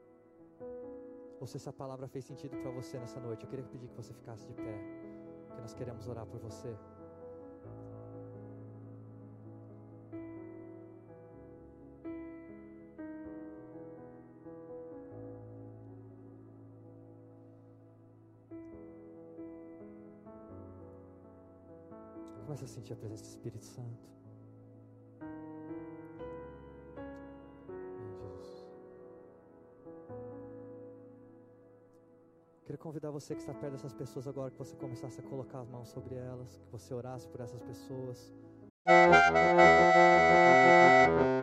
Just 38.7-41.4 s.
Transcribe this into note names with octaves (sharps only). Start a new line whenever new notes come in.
F3 E5 F#5
E2
F5 G5
E2
E5 F#5
F3
E2 E5 F#5
F3
F3
E2
F3
C3
F3
C3
E2
C3